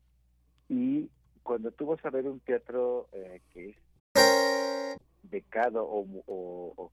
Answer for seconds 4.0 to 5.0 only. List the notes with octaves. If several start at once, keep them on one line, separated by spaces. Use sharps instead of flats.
C#4 A#4 C5 G5 A#5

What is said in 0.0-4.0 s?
y cuando tú vas a ver un teatro eh, que es